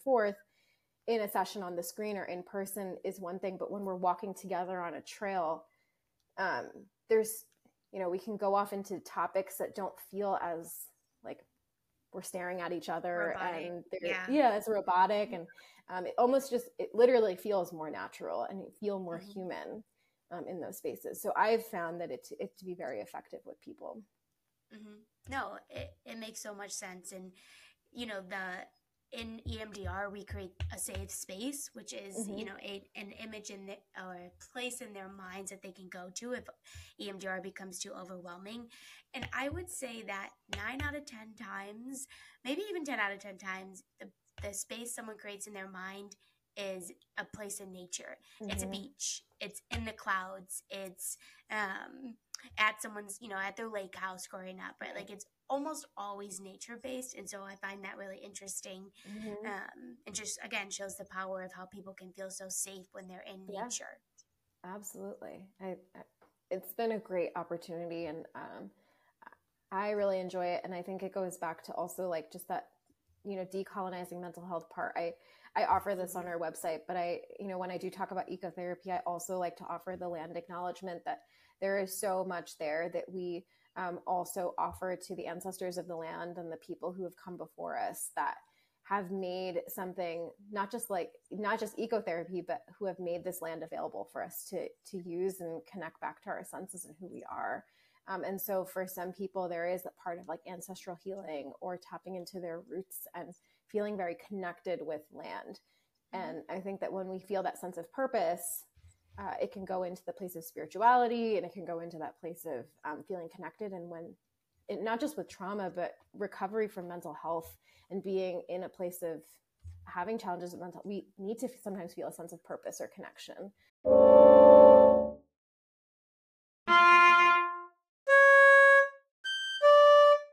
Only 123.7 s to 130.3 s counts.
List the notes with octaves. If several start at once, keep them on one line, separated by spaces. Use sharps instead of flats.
D2 G2 C#4 A4 C5 D5
F4
C#5
G6
D5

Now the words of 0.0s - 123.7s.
forth in a session on the screen or in person is one thing, but when we're walking together on a trail, um, there's, you know, we can go off into topics that don't feel as like we're staring at each other Robotic, and they're- yeah. yeah, it's robotic and um, it almost just it literally feels more natural and you feel more Mhm. human um, in those spaces. So I've found that it to, it to be very effective with people. hmm No, it, it makes so much sense. And, you know, the in EMDR, we create a safe space, which is, you Mhm. know, a, an image in the, or a place in their minds that they can go to if EMDR becomes too overwhelming. And I would say that nine out of 10 times, maybe even 10 out of 10 times, the, the space someone creates in their mind is a place in nature. It's a Mhm. beach. It's in the clouds. It's um, at someone's, you know, at their lake house growing up, right? Like it's almost always nature based. And so I find that really interesting. Mhm. Um, and just, again, shows the power of how people can feel so safe when they're in Yeah. nature. Absolutely. I, I, it's been a great opportunity and um, I really enjoy it. And I think it goes back to also like just that, you know, decolonizing mental health part. I, I offer this on our website, but I, you know, when I do talk about ecotherapy, I also like to offer the land acknowledgement that there is so much there that we um, also offer to the ancestors of the land and the people who have come before us that have made something not just like not just ecotherapy but who have made this land available for us to to use and connect back to our senses and who we are. Um, and so for some people there is a part of like ancestral healing or tapping into their roots and feeling very connected with land. And i think that when we feel that sense of purpose uh, it can go into the place of spirituality and it can go into that place of um, feeling connected. And when it, not just with trauma but recovery from mental health and being in a place of having challenges with mental we need to sometimes feel a sense of purpose or connection.